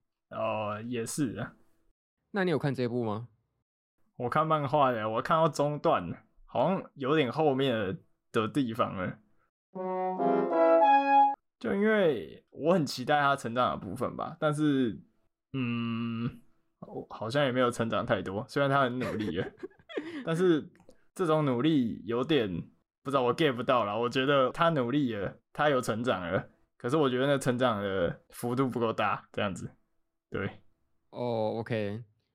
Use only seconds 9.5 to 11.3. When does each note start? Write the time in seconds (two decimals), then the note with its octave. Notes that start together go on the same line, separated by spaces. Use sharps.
9.76 F#3
10.18 E3 F3 G3 C4 F4 G#4
10.50 C#4 E4 B4 E5
10.82 C#4 G#5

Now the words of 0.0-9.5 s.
哦，也是啊。那你有看这部吗？我看漫画的，我看到中段，好像有点后面的地方了。